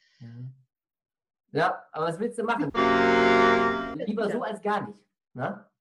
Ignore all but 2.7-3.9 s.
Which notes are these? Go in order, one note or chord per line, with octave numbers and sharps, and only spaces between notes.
F#2 C3 A#3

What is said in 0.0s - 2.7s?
Ja. ja, aber was willst du machen?